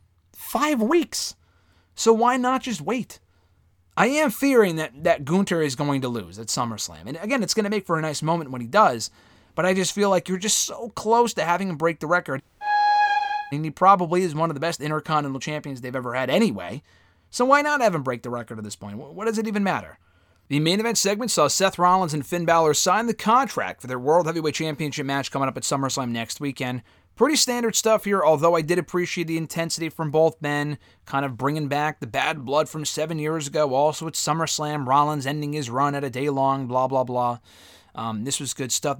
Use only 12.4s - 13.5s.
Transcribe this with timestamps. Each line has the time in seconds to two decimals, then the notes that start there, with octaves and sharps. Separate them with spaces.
12.64 G#5